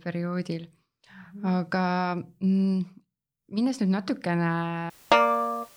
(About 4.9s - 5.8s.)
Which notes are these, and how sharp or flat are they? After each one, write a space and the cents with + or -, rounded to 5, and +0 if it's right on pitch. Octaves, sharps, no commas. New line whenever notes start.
A#3 +0 D5 +0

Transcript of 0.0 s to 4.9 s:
perioodil. aga mm, minnes nüüd natukene